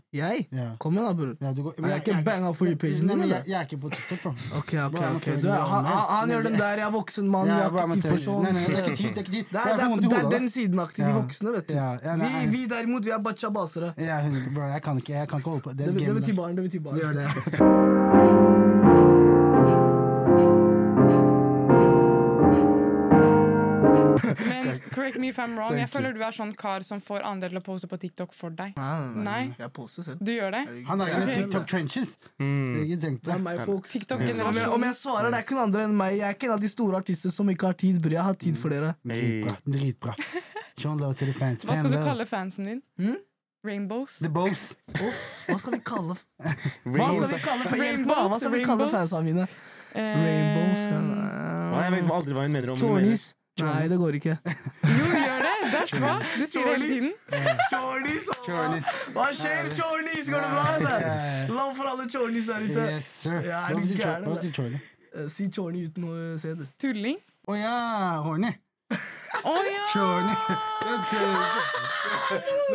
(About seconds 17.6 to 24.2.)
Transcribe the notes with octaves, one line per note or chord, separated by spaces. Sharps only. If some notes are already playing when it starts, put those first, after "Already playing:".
Already playing: D#2 D#3 G3 C4 D#4
G#2 G3 C4 F4
F2 D3 F3 A#3 F4
C3 F3 G#3 C4
G#2 F3 C4
C3 F3 G#3 D4 F4
D2 C3 F3 A#3
D#2 D#3 G#3 D4
G#2 D#3 A#3
D3 G#3 C4 D#4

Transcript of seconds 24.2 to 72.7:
Men correct me if I'm wrong. Jeg føler du er sånn kar som får andre til å pose på TikTok for deg. Nei. Jeg poser selv. Du gjør det? Han har egne TikTok trenches. Mm. Ikke tenk på Det Om jeg, om jeg svarer, det er ikke noen andre enn meg. Jeg er ikke en av de store artister som ikke har tid, bror. Jeg har tid for dere. Dritbra. Dritbra. Love to the fans. Hva skal du kalle fansen din? Hmm? Rainbows? The Bows. Hva skal vi kalle Hva skal vi kalle Rainbows, Hva skal vi kalle fansa mine? Eh, Rainbows? Jeg vet aldri hva hun mener om Chornis? Nei, det går ikke. Jo, gjør det! Det er bra. Du sier det hele tiden. Chornis! Chornis. Hva skjer, Chornis? Går det bra, eller? Lov for alle Chornis der ute. Yes, sir. Ja, er Hva du gæren, hva Chorny? Eh, Si Chorni uten å se det. Tulling. Å ja, horny. Å ja! Chorny. That's crazy.